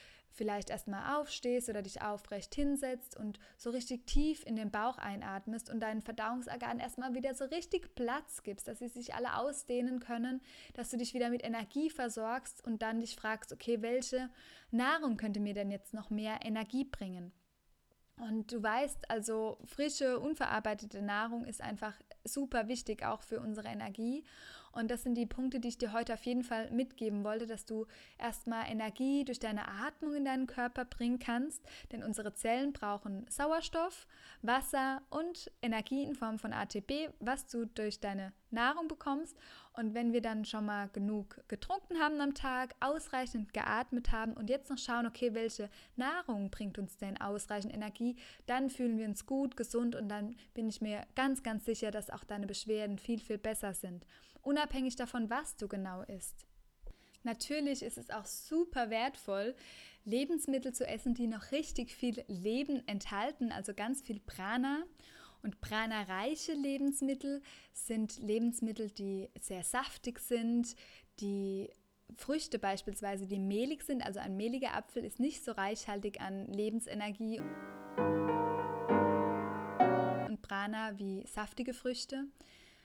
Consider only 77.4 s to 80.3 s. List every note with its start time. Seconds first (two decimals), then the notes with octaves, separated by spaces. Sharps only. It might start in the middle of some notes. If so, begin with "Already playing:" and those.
Already playing: D3 G3 B3 D#4
77.98 G2 D#3 G#3 B4
78.28 A#4
78.58 A#4
78.89 G2 D#3 G#3 B3 D4 A#4
79.80 B2 G3 A#3 C#4 F#4